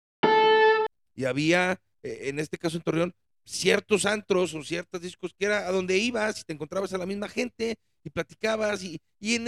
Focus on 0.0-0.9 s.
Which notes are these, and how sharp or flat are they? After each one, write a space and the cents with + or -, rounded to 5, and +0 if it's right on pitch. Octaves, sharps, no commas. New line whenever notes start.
A4 -10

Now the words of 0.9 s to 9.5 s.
Y había, eh, en este caso en Torreón, ciertos antros o ciertos discos que era a donde ibas y te encontrabas a la misma gente y platicabas y, y en